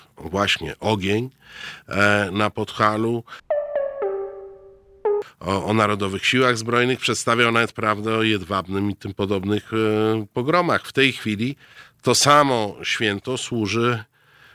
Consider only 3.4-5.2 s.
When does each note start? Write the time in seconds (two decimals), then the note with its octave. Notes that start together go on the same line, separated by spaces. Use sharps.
3.50 D5
3.75 C#5
4.02 G4
5.05 G#4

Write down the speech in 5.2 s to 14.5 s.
o, o Narodowych Siłach Zbrojnych, przedstawiał nawet prawdę o Jedwabnym i tym podobnych pogromach. W tej chwili to samo święto służy